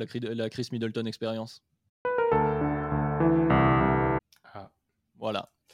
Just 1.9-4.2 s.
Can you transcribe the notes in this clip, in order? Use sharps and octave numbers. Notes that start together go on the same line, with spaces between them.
B4
A#4
D2 A4
D3
D2
E3
C2
C2